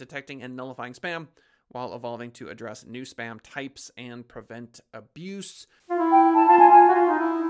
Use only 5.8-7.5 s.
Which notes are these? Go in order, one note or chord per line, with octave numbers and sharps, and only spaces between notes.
F4
E4
G5
E4 A5
F4 A5
G#5
F4 G#5
F#4
F4
D#4
E4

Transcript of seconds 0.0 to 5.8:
detecting and nullifying spam while evolving to address new spam types and prevent abuse.